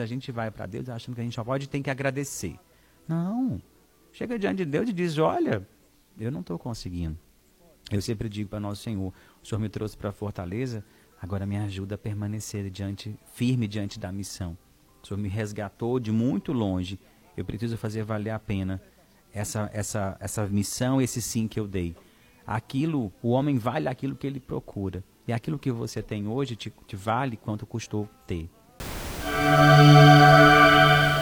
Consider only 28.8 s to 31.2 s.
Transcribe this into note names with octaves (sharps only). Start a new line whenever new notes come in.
D3 E5 F#5 D6 F#6 G6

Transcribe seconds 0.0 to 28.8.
a gente vai para Deus achando que a gente só pode tem que agradecer. Não. Chega diante de Deus e diz: Olha, eu não estou conseguindo. Eu sempre digo para nosso Senhor: O Senhor me trouxe para Fortaleza, agora me ajuda a permanecer diante, firme diante da missão. O Senhor me resgatou de muito longe. Eu preciso fazer valer a pena essa, essa, essa missão, esse sim que eu dei. Aquilo, o homem vale aquilo que ele procura. E aquilo que você tem hoje te, te vale quanto custou ter.